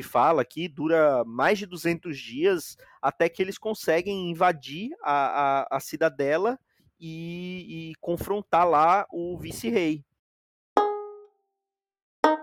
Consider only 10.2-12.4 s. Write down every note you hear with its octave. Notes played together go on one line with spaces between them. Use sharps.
G#4
D#4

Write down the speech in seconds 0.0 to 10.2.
fala aqui, dura mais de 200 dias até que eles conseguem invadir a, a, a cidadela e, e confrontar lá o vice-rei.